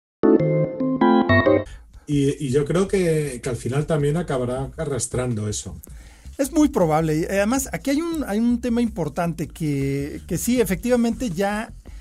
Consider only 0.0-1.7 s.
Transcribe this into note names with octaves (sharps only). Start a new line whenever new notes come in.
A3 C#4 D#4 E4 F#4 A4
D#3 C5
C4
A3 C4 F4 G5 G#5 B5
G2 B3 E5 C#6 A#6
D#4 G4 C5 C#5